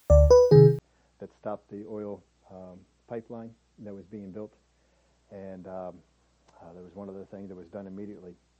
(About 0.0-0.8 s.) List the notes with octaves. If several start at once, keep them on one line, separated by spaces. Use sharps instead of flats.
D2 D5
B4
C3 D#3 G#4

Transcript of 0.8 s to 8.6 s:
that stopped the oil um, pipeline that was being built, and um, uh, there was one other thing that was done immediately